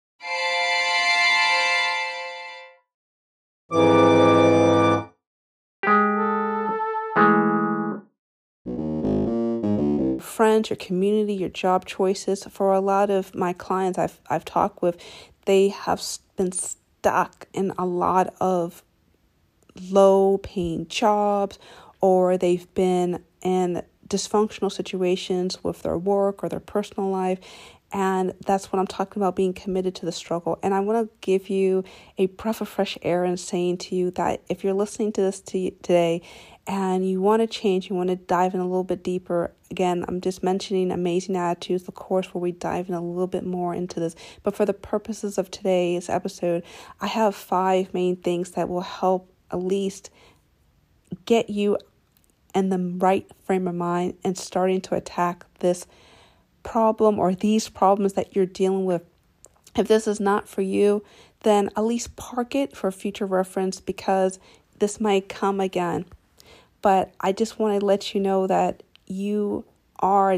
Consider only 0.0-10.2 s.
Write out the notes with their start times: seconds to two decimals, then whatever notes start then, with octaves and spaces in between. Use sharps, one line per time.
0.24 C5 F5 A5 B5 C7 D7
3.72 F2 G#2 E3 D6
5.83 G#3 G4
6.15 A4
7.16 E3 G#3 A3
8.66 B1
8.78 D#2
9.03 G#1
9.26 A#2
9.63 G#2
9.78 D2
9.98 C2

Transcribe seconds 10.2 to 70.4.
friends, your community, your job choices. For a lot of my clients I've I've talked with, they have been stuck in a lot of low paying jobs or they've been in dysfunctional situations with their work or their personal life and that's what I'm talking about being committed to the struggle. And I want to give you a breath of fresh air and saying to you that if you're listening to this to, today and you want to change, you want to dive in a little bit deeper, again, I'm just mentioning Amazing Attitudes, the course where we dive in a little bit more into this. But for the purposes of today's episode, I have five main things that will help at least get you in the right frame of mind and starting to attack this problem or these problems that you're dealing with. If this is not for you, then at least park it for future reference because this might come again. But I just want to let you know that you are